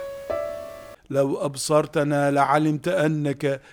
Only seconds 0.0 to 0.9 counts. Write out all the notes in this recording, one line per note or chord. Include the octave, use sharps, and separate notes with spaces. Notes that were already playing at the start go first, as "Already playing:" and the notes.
Already playing: C#5
D5 E5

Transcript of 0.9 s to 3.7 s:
lev absartana lealimte enneke